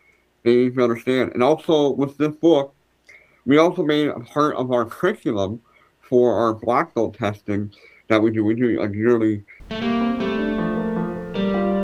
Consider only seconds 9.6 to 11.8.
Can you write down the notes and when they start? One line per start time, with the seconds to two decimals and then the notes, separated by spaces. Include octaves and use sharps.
9.71 A3
9.81 G3 A#3
10.00 C4
10.20 G3 A3
10.38 D4
10.58 F3
10.77 A#3
10.96 F3
11.16 A3
11.34 G3 A#3
11.54 F4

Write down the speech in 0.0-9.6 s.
They need to understand. And also with this book, we also made a part of our curriculum for for our black belt testing that we do, we do a yearly